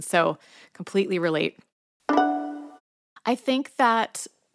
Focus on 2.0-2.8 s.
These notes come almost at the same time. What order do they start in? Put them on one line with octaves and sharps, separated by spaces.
D4 E4 F#5